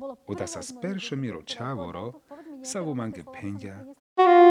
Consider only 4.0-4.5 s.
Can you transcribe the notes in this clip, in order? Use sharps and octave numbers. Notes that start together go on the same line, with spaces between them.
F#4
F4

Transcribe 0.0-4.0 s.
Oda sa speršo miro čavoro, savo mange pendia,